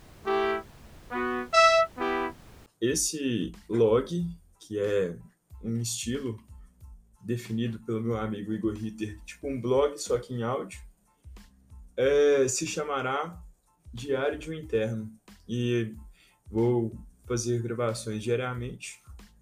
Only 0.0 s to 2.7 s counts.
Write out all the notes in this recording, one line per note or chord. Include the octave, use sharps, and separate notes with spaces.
A3 E4 G4
B3 F#4
E5
B3 E4 G4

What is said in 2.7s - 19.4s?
esse log, que é um estilo definido pelo meu amigo Igor Ritter, tipo um blog, só que em áudio, é, se chamará Diário de um Interno. E vou fazer gravações diariamente,